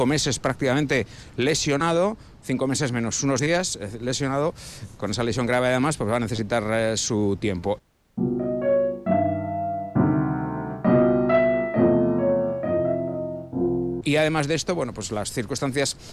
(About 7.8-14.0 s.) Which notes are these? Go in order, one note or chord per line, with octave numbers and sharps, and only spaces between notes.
C#2 B2 G3
D#5
C#5
G2 D#3 G3 E5
D2 C3 D#3 G3
C#2 B2 G3 D#5
E5
E2 C3 F3 A3 D#5
C#5
F2 C3 E3 D#5
E5
D#5
C2 C3 F3